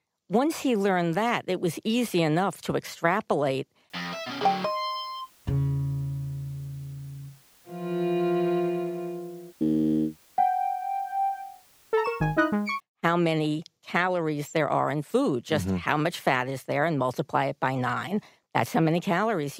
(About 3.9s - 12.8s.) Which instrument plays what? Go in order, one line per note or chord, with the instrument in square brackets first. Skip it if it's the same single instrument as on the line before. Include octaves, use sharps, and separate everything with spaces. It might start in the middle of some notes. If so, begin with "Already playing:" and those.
[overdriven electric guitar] F2
E5
B2 C#4
[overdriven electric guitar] D3 F#3 [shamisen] G#4 D5 G5
[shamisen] D#5 [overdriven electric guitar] C6
[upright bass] E2 C#3
[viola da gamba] E3 F3 F4
[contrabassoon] D#2
[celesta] F#5 [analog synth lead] G5
[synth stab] A4 A#5
A#4 C#6 E7
G#1 D#3 G#5
D#4 E4 D#5 F#6
G#3
C#6 C#7 D7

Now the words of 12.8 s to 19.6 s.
how many calories there are in food, just mm-hmm. how much fat is there, and multiply it by nine. That's how many calories